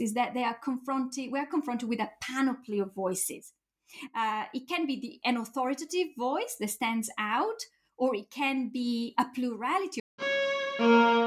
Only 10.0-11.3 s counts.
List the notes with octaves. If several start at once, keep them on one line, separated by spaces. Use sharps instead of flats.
C#5
A#3 A#4